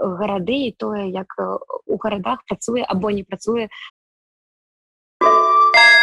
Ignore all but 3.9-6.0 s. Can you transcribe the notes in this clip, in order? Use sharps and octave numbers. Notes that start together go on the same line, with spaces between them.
F#4 A4 E5 D6
E5 F5 A#5 G#6 C7